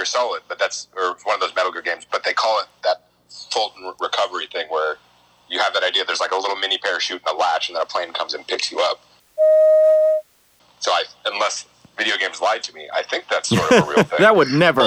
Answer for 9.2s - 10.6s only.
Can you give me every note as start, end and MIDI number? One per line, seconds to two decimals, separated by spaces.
9.39 10.17 75